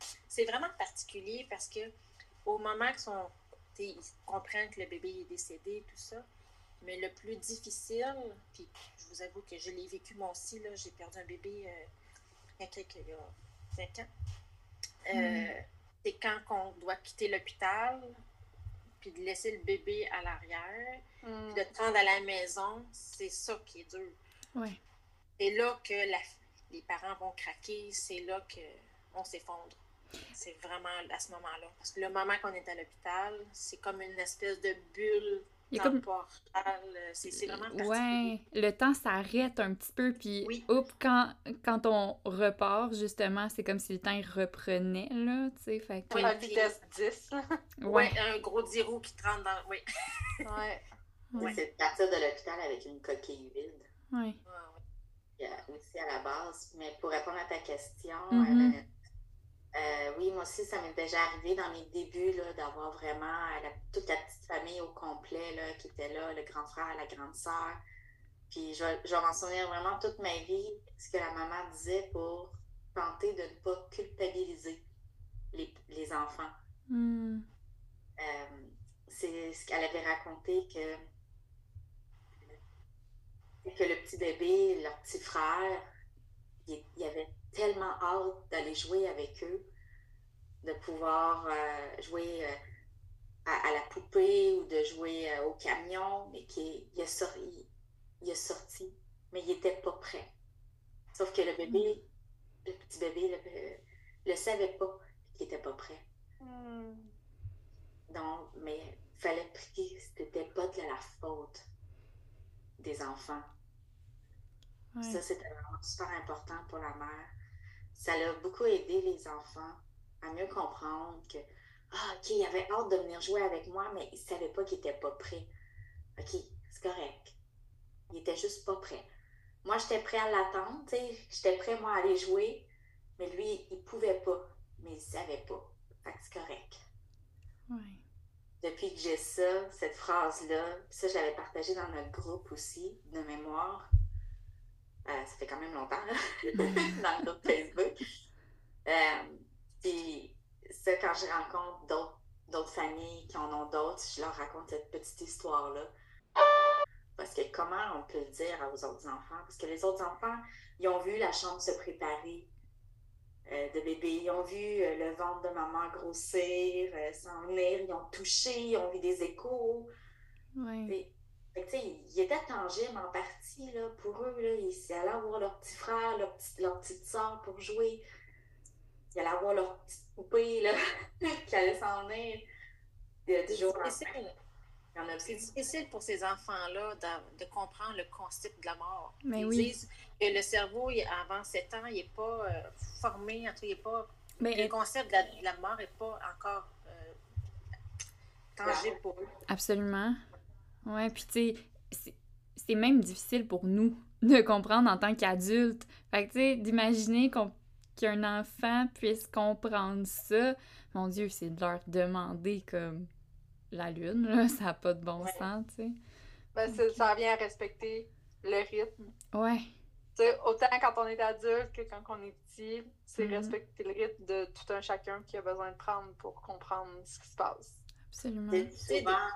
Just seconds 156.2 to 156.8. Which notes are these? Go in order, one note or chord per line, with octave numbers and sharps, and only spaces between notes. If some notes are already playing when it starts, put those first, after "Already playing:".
D5